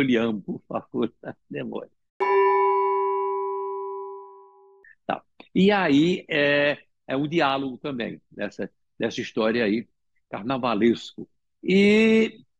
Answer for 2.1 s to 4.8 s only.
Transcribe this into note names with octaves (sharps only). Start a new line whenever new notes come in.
G4 G#5 B5